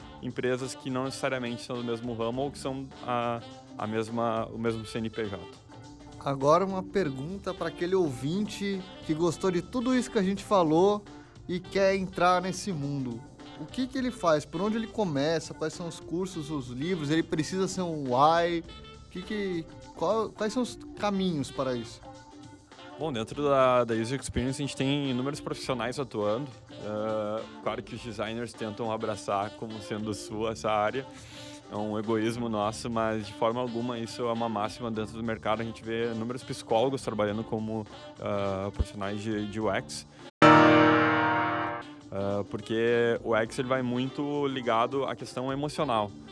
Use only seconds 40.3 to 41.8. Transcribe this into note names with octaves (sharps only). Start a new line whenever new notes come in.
G1 A#2 D#3 D#4 D5 E6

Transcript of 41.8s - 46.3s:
uh, porque o UX ele vai muito ligado à questão emocional.